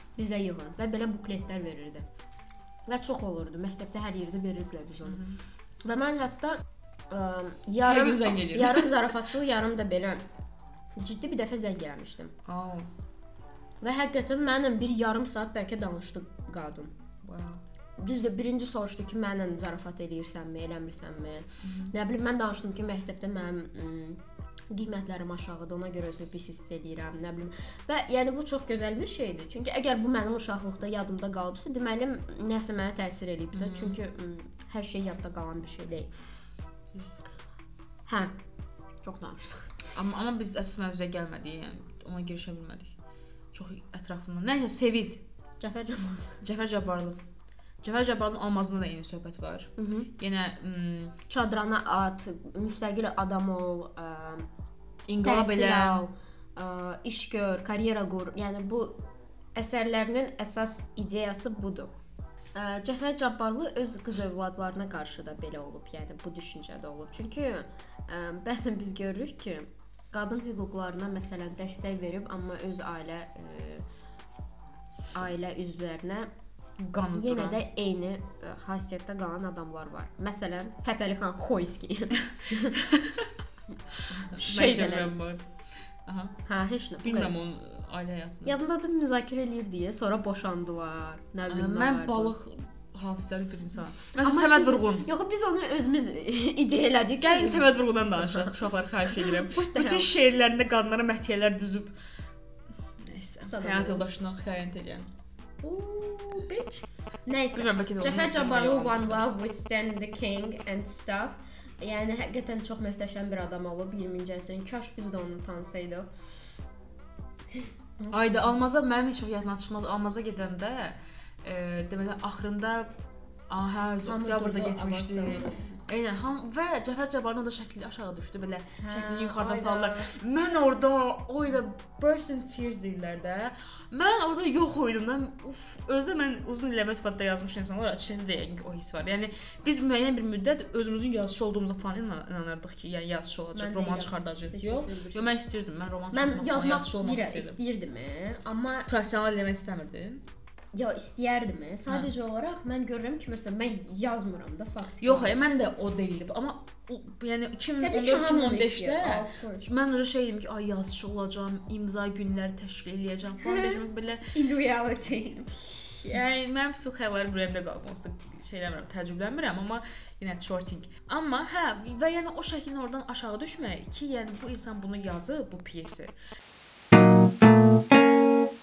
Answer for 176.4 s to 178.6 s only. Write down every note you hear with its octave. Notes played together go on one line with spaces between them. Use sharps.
A#2 F#3 A#3 D#4
A#2 A3
A#3 C#4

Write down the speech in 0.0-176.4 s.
bizə yığın və belə bukletlər verirdi. Və çox olurdu. Məktəbdə hər yerdə verirdilər biz onu. Və mən hətta ə, yarım yarım zarafatçıl, yarım da belə ciddi bir dəfə zəng eləmişdim. Oh. Və həqiqətən mənimlə bir yarım saat bəlkə danışdı qadın. Wow. Düzdür, birinci soruşdu ki, mənlə zarafat eləyirsənmi, eləmirsənmi? Nə bilim, mən danışdım ki, məktəbdə mənim qiymətlərim aşağıdır, ona görə özümü pis hiss edirəm, nə bilim. Və yəni bu çox gözəl bir şeydir. Çünki əgər bu mənim uşaqlıqda yadımda qalıbsa, deməli nəsə mənə təsir eləyib də. Çünki hər şey yadda qalan bir şey deyil. Hə. Çox danışdıq. Amma amma biz əsas mövzuya gəlmədik, yəni ona girişə bilmədik. Çox ətrafından. Nəysə Sevil, Cəfər Camal. Cəfər Cabbarlı. Cəfər Cabbarlının almazında da eyni söhbət var. Mhm. Yenə ım, Çadrana at, müstəqil adam ol, ə, inqilab elə. al, ə, iş gör, karyera qur. Yəni bu əsərlərinin əsas ideyası budur. Ə, Cəfər Cabbarlı öz qız övladlarına qarşı da belə olub, yəni bu düşüncədə olub. Çünki ə, bəzən biz görürük ki, qadın hüquqlarına məsələn dəstək verib, amma öz ailə ə, ailə üzvlərinə qanı yenə də eyni ə, haysiyyətdə qalan adamlar var. Məsələn, Fətəli xan Xoyski. şey var. Aha. Hə, heç nə. Bilmirəm onun ailə həyatını. Yadındadır müzakirə eləyir deyə, sonra boşandılar. Nə bilim. Mən balıq hafizəli bir insanam. Mən Amma Səməd Vurğun. Yox, biz onu özümüz ideya elədik. Gəlin Səməd Vurğundan danışaq. Uşaqlar xahiş edirəm. Bütün şeirlərində qadınlara məthiyələr düzüb Nəysə, həyat yoldaşına xəyanət edən. Ooh, bitch. Onun Cəfər haqqında Cabbarlı yalan. One Love We Stand the King and stuff. Yəni həqiqətən çox möhtəşəm bir adam olub 20-ci əsrin. Kaş biz də onu tanısaydıq. Ayda Almaza mənim heç vaxt yadımdan çıxmaz. Almaza gedəndə e, deməli axırında aha, oktyabrda getmişdi. Eynən, ham və Cəfər Cabbarlının da şəkli aşağı düşdü belə. Şəklini yuxarıda ayda. saldılar. Mən orada o ilə burst in tears deyirlər də. Mən orada yox idim də. Uf, özdə mən uzun illər mətbuatda yazmış insanlar içində də yəqin ki o his var. Yəni biz müəyyən bir müddət özümüzün yazıçı olduğumuza falan inan- inanırdıq ki, yəni yazıçı olacaq, Mən roman. Heç Yox, yox mən istirdim. Mən roman Mən yazmaq istəyirəm, istəyirdim, amma Professional eləmək istəmirdim. Ya istəyərdim. Sadəcə olaraq mən görürəm ki, məsələn, mən yazmıram da fakt. Yox, e, mən də o deyildim. Amma o, yəni 2014-2015-də mən öyle şey dedim ki, ay yazıçı olacağam, imza günləri təşkil eləyəcəm falan dedim belə. in reality. Yəni mənim bütün xəyallarım ürəyimdə da şey eləmirəm, təəccüblənmirəm, amma yenə shorting. Amma hə, və yəni o şəklin oradan aşağı düşmək ki, yəni bu insan bunu yazıb, bu pyesi